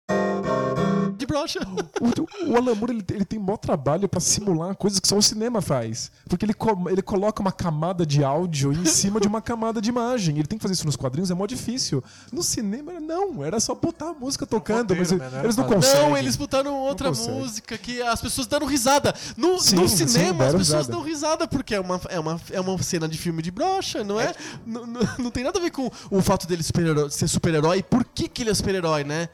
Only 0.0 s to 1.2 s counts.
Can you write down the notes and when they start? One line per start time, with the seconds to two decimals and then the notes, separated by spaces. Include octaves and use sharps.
0.09 G2 D3 F3 D#5
0.43 E2 C3 D#3 G3
0.76 E2 C#3 E3 G3 C#5